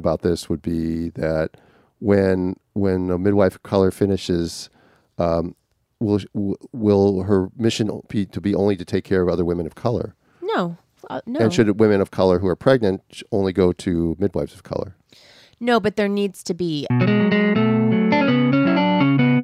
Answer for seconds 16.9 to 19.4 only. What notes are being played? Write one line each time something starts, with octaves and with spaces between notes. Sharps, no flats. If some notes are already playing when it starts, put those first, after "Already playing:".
Already playing: B2
F#3
G#3
F#3
G#3
B2 A3
F#3
D4
C#4
C#3 B3
C#4
F#3 E4
D4
C#3 C#4
B3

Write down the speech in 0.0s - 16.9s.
about this would be that when when a midwife of color finishes, um, will will her mission be to be only to take care of other women of color? No. Uh, no. And should women of color who are pregnant only go to midwives of color? No, but there needs to be